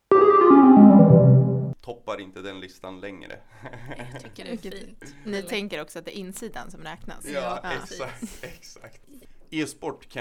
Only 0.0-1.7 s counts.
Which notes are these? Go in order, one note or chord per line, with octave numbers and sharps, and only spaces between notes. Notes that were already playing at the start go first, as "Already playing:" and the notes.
G4
G#4
G4
F4
C#4
C4
G#3
G3
E3
C3